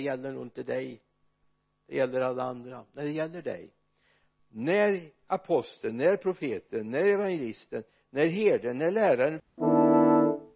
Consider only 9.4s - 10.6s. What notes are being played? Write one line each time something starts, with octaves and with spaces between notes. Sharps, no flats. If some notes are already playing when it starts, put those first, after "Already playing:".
D#3 B3 D4 E4 A4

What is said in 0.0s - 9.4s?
gäller nog inte dig. Det gäller alla andra. Nej det gäller dig. När aposteln, när profeten, när evangelisten, när herden, när läraren